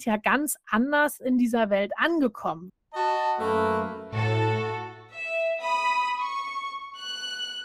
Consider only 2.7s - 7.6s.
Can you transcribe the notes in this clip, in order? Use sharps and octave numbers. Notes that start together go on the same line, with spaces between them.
F#4 D#5 A5
F#2 A3 A#3 B4
A2 F#4 A4
E5
B5 D#6
C#6
F#6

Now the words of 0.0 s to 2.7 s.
ja ganz anders in dieser Welt angekommen.